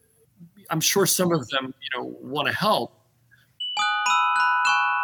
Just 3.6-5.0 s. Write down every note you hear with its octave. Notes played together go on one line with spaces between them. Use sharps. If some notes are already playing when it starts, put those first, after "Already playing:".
Already playing: F#7
G#5 D#6 F#6
B5 E6 D#7
B5 F#6
G#5 C#6 F#6 E7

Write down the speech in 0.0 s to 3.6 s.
I'm sure some of them, you know, want to help,